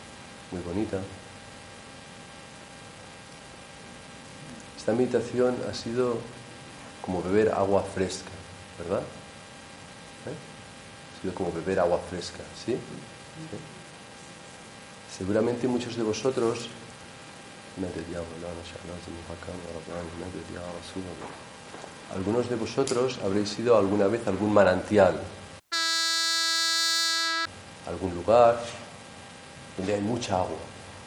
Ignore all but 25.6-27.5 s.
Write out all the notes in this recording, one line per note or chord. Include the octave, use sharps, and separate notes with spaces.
E4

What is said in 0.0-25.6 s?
muy bonita. Esta meditación ha sido como beber agua fresca, ¿verdad? Sido como beber agua fresca, ¿sí? ¿Sí? Seguramente muchos de vosotros algunos de vosotros habréis ido alguna vez algún manantial,